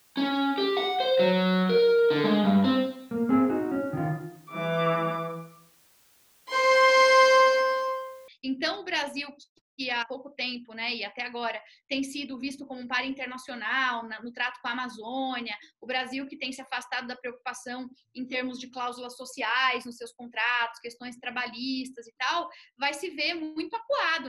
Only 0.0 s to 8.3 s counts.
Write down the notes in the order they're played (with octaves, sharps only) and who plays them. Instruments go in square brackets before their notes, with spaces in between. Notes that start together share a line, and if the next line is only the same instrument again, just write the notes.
[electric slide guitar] C#4
G4
F#5
C5
F#3
A#4
D3
G#3
G2
C4
A#3
C4 G#4
D#4 F#4
C#4
D#3 F4
[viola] E3 D6
[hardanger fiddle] C5 C6